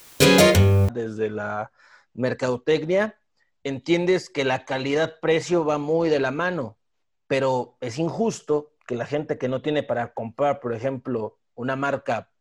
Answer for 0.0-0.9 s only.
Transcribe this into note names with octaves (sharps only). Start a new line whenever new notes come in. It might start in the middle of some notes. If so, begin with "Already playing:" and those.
F#3 C#4 G#4 B4 C5
F4 A#4 C#5 D#5 F5
G2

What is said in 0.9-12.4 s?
desde la mercadotecnia, entiendes que la calidad-precio va muy de la mano, pero es injusto que la gente que no tiene para comprar, por ejemplo, una marca